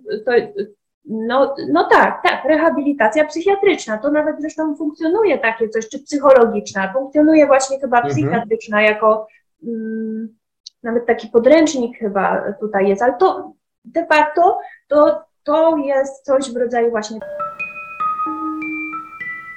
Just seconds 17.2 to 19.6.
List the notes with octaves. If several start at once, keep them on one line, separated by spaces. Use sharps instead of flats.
D5
E6
D#7
D#6
D#4
D7
E6
B6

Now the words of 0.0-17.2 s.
to, no, no tak, tak, rehabilitacja psychiatryczna, to nawet zresztą funkcjonuje takie coś, czy psychologiczna, funkcjonuje właśnie chyba mhm. psychiatryczna jako mm, nawet taki podręcznik chyba tutaj jest, ale to de facto to, to jest coś w rodzaju właśnie